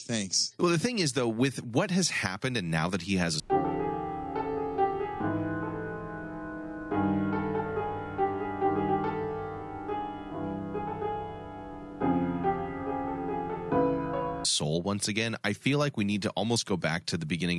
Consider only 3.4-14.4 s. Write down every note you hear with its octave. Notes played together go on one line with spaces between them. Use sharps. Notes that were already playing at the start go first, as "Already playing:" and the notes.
D#2 C#3 F3 G4
A4
G#4
A4
G#4
G4
G#4
G#2 E3
A4
G2 D#3 G#4
A4
A4
G#4
G4
G#4
G2 D#3 G4
G#4
G4
A4
G#4
G2 E3
G#4
A4
G#4
F2 C#3 F3 G#4
G4
G#4
A4
G#4
A4
C#2 C#3 E3 B4
C#5